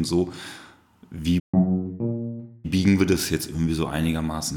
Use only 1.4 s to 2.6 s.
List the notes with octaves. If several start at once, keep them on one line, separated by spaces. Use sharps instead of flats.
F#2
A#2